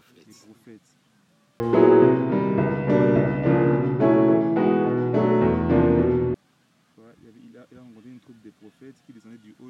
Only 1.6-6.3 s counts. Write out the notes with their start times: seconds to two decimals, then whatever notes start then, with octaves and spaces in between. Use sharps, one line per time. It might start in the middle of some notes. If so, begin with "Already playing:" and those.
Already playing: A#2
1.73 F#3 B3 E4 G#4
2.02 C3
2.30 D#3 G3
2.58 C#2
2.87 B2 G3 A#3 D4
3.15 C#2
3.43 C#3 F3 A#3 D4
3.72 B2
3.99 F#3 A3 C#4 E4
4.28 E3
4.56 G#3 B3 D#4 F#4
4.85 B2
5.13 F#3 A3 D4
5.41 E2
5.70 C3 F3 A#3 D4
5.98 B2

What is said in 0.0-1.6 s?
les prophètes.